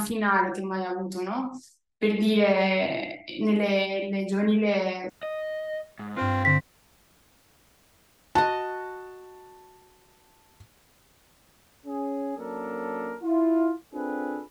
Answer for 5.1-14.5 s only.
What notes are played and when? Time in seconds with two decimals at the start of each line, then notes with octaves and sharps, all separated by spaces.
5.23 D#5
5.99 G#2
6.16 G2 C4 F4 B4 G5
6.45 D3 C4 A#6 B6
8.35 F#4 D#5 A5
11.86 C#4 G#4
12.37 F#3 A#3 C#4 D4 A4 A#4
13.23 E4 F4
13.94 C4 D4 F4 G#4 A4 B4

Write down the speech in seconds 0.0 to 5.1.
finale che mai avuto, no? Per dire, nelle, nelle giovanili